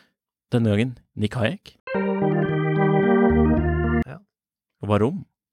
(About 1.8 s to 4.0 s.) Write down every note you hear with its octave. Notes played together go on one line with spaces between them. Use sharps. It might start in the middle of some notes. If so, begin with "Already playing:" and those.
C5
G3 A#4
D#3 G4
F4
G4
D#3
G3
A#3
D#2
D#4
D#2 F4
A#3